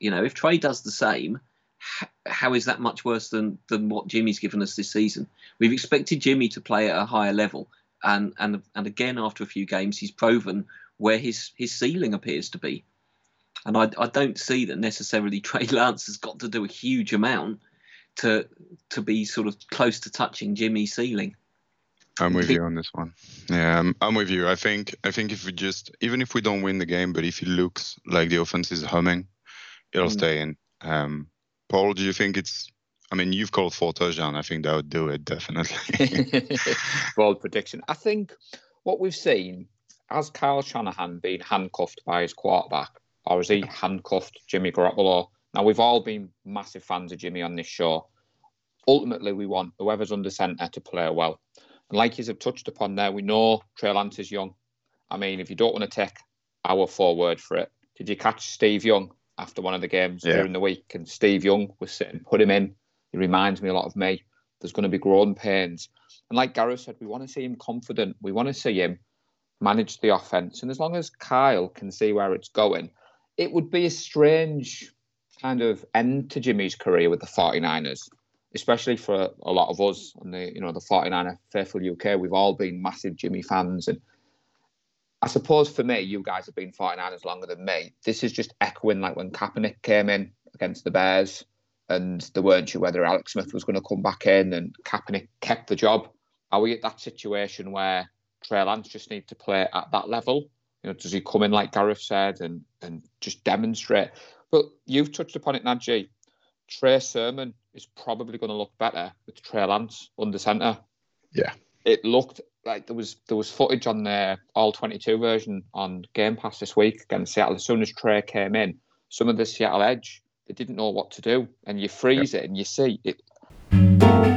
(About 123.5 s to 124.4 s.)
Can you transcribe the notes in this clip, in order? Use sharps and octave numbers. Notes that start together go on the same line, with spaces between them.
G2 F#3
F2 A3 B3 A#4
B3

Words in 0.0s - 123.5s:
You know, if Trey does the same, how is that much worse than than what Jimmy's given us this season? We've expected Jimmy to play at a higher level, and and and again after a few games, he's proven where his his ceiling appears to be. And I, I don't see that necessarily Trey Lance has got to do a huge amount to to be sort of close to touching Jimmy's ceiling. I'm with you on this one. Yeah, I'm, I'm with you. I think I think if we just even if we don't win the game, but if it looks like the offense is humming, it'll Mm. stay in. Um, Paul, do you think it's? I mean, you've called for touchdown. I think that would do it definitely. Bold prediction. I think what we've seen has Kyle Shanahan been handcuffed by his quarterback, or has he handcuffed Jimmy Garoppolo? Now we've all been massive fans of Jimmy on this show. Ultimately, we want whoever's under centre to play well. And like you have touched upon there, we know Trey Lance is young. I mean, if you don't want to take our forward for it, did you catch Steve Young after one of the games Yeah. during the week? And Steve Young was sitting, put him in. He reminds me a lot of me. There's going to be growing pains. And like Gareth said, we want to see him confident. We want to see him manage the offense. And as long as Kyle can see where it's going, it would be a strange kind of end to Jimmy's career with the 49ers, especially for a lot of us on the, you know, the 49er faithful UK. We've all been massive Jimmy fans. And I suppose for me, you guys have been 49ers longer than me. This is just echoing like when Kaepernick came in against the Bears and they weren't sure whether Alex Smith was going to come back in and Kaepernick kept the job. Are we at that situation where Trey Lance just needs to play at that level? You know, does he come in like Gareth said and and just demonstrate? But you've touched upon it, Najee. Trey Sermon is probably going to look better with Trey Lance under centre. Yeah. It looked like there was there was footage on the all 22 version on Game Pass this week against Seattle. As soon as Trey came in, some of the Seattle edge they didn't know what to do, and you freeze it and you see it.